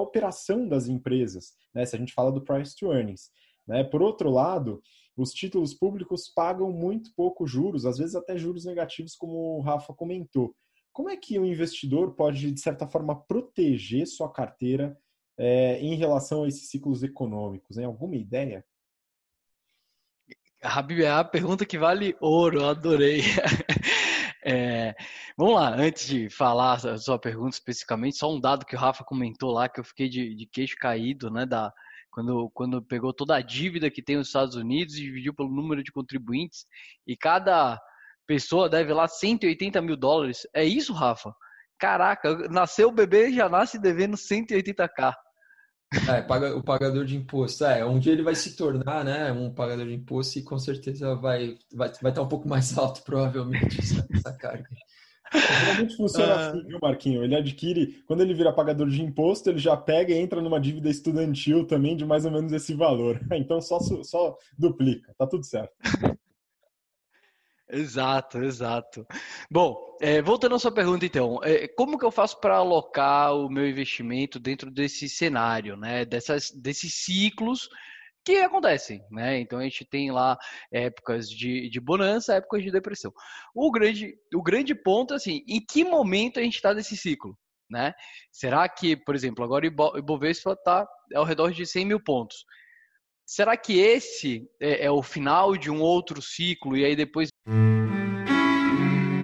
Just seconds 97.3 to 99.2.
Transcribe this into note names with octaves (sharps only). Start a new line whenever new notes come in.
A2
G3
C#4 E4
C#3 F#3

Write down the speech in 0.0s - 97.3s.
operação das empresas, né? Se a gente fala do price to earnings. Né? Por outro lado, os títulos públicos pagam muito pouco juros, às vezes até juros negativos, como o Rafa comentou. Como é que o investidor pode, de certa forma, proteger sua carteira é, em relação a esses ciclos econômicos? Hein? Alguma ideia? Habib, é a pergunta que vale ouro, adorei. É, vamos lá, antes de falar a sua pergunta especificamente, só um dado que o Rafa comentou lá, que eu fiquei de, de queixo caído, né, da, quando, quando pegou toda a dívida que tem os Estados Unidos e dividiu pelo número de contribuintes, e cada pessoa deve lá 180 mil dólares. É isso, Rafa? Caraca, nasceu o bebê e já nasce devendo 180k. É, paga, o pagador de imposto. É, um dia ele vai se tornar né, um pagador de imposto e com certeza vai, vai, vai estar um pouco mais alto, provavelmente, essa, essa carga. Realmente funciona ah. assim, viu, Marquinho? Ele adquire, quando ele vira pagador de imposto, ele já pega e entra numa dívida estudantil também de mais ou menos esse valor. Então só, só duplica, tá tudo certo. Exato, exato. Bom, é, voltando à sua pergunta, então, é, como que eu faço para alocar o meu investimento dentro desse cenário, né? Dessas, desses ciclos que acontecem, né? Então a gente tem lá épocas de, de bonança, épocas de depressão. O grande, o grande ponto, assim, em que momento a gente está nesse ciclo, né? Será que, por exemplo, agora o Ibovespa está ao redor de 100 mil pontos. Será que esse é, é, o final de um outro ciclo e aí depois